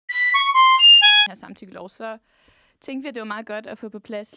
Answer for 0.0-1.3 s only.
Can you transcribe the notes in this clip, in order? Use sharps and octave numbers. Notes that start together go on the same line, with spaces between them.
B6
C#6
C6
F7
G#5